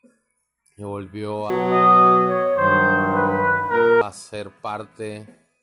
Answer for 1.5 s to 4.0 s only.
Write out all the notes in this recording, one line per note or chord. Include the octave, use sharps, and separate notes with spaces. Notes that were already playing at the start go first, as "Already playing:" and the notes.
Already playing: B2 F#3
D#5
C#5
G2 D#3 F#3 C5
B4
A#2 A#4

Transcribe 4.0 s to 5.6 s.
a ser parte